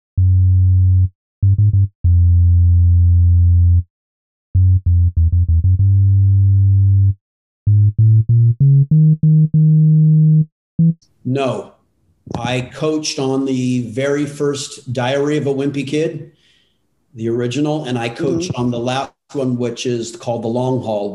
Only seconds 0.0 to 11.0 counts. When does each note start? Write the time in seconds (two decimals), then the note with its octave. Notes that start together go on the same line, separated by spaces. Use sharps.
0.18 F#2
1.43 G2
1.58 G#2
1.73 G2
2.04 F2
4.55 F#2
4.86 F2
5.17 E2
5.32 F2
5.49 E2
5.64 F#2
5.79 G2
7.67 G#2
7.99 A2
8.29 A#2
8.60 C#3
8.91 D#3
9.23 D#3
9.54 D#3
10.79 E3